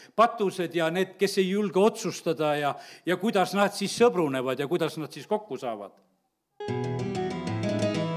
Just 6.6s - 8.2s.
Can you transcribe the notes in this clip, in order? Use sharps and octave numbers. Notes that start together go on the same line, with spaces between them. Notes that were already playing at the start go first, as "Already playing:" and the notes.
Already playing: G#4
B2
E2
G3 G4
E2 F#4
F3 E4
A2
G#3
D4
C#4
D#4
E3 E4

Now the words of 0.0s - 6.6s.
patused ja need, kes ei julge otsustada ja, ja kuidas nad siis sõbrunevad ja kuidas nad siis kokku saavad.